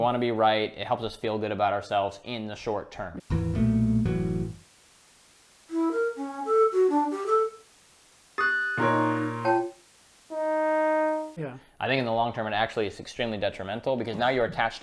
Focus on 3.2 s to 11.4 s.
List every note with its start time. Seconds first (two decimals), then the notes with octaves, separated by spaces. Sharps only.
3.30 G#1 D#2 E3
3.54 B1 A#2 A3
4.06 F#1 A2 E3 F#3
5.70 E4
5.91 A#4
6.16 C#4
6.45 A4
6.72 F#4
6.90 D4
7.11 G4
7.26 A4
8.38 G4 D#6 F#6 A6
8.77 A#2 D#4 A#4 C#5
9.45 F4 C#5 G5 A5
10.32 D#4